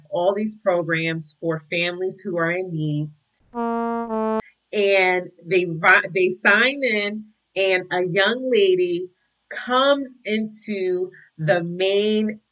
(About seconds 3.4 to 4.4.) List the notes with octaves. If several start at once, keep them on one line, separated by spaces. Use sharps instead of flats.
A#3
A3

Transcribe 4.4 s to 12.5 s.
And they they sign in and a young lady comes into the main